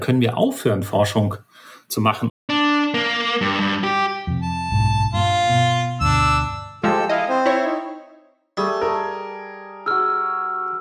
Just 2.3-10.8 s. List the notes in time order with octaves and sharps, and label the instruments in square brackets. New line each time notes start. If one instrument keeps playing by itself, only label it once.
[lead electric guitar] D4
A#3
G2
G2
G4
[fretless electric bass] F2 C3
[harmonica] A5
[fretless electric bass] F#1 B1 G#2
[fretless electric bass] G2 A#2 [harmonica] F4
[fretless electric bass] B2
[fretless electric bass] D2 G2 B2 [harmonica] D4 E6
[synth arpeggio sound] F3 G#3 F4 [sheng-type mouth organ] G4 A4 E6
[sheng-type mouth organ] E4 F5 [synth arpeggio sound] D#5
[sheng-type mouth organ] C4 C5
[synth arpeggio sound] E4 C#5
[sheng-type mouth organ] D#4
[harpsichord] G3 [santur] A3 G#4
[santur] G#4 A5 [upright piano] A#4
[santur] F#4 G#4 [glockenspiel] E6 F6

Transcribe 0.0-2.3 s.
Können wir aufhören, Forschung zu machen,